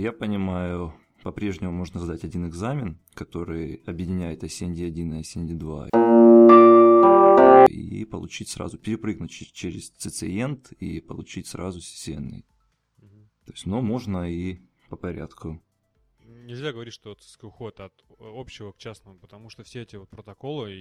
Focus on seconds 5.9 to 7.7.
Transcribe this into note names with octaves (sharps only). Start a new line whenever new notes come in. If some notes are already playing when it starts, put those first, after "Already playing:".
A#2
D6
G3
C3